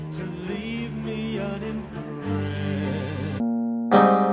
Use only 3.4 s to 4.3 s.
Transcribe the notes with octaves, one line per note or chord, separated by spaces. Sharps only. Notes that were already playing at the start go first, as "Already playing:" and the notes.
Already playing: A#2
G#2 G3 C4 D#4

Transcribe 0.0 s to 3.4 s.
to leave me unimpressed.